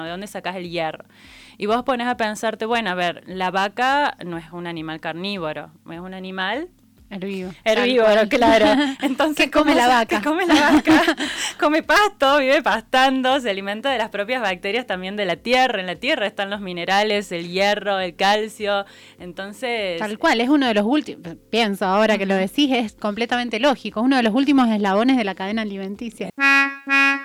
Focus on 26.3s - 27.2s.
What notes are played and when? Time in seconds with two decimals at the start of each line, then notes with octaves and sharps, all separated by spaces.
26.40 C#4
26.89 C#4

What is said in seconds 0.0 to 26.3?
o de dónde sacas el hierro? Y vos pones a pensarte, bueno, a ver, la vaca no es un animal carnívoro, es un animal Herbívoro. Herbívoro, claro. Entonces, ¿Qué come la vaca? ¿Qué come la vaca? come pasto, vive pastando, se alimenta de las propias bacterias también de la tierra. En la tierra están los minerales, el hierro, el calcio. Entonces. Tal cual, es uno de los últimos. Pienso ahora que lo decís, es completamente lógico. Uno de los últimos eslabones de la cadena alimenticia.